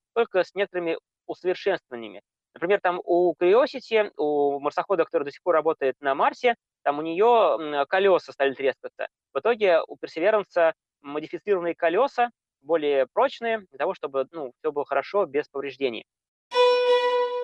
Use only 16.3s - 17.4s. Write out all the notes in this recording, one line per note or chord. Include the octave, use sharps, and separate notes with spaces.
B4
B4